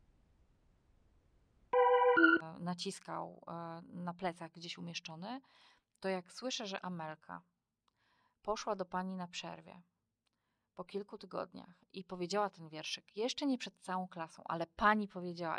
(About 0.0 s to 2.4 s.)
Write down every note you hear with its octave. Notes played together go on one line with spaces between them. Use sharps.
B4 G5 B5
E4 F6 F#6